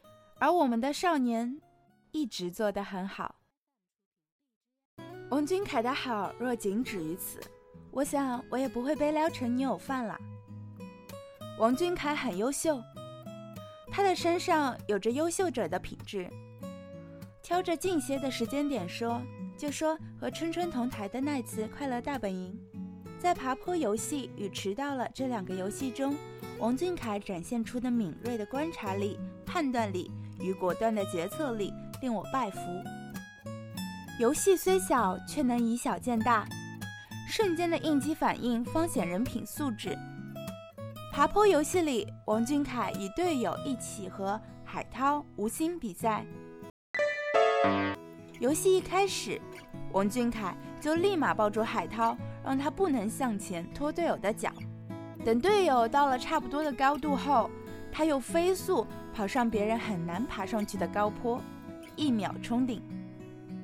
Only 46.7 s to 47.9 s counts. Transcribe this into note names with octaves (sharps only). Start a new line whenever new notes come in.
D5 A6 B6
A4 C#5 E5 F5 D#6
G2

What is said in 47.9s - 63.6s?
游戏一开始，王俊凯就立马抱住海涛，让他不能向前拖队友的脚。等队友到了差不多的高度后，他又飞速跑上别人很难爬上去的高坡，一秒冲顶。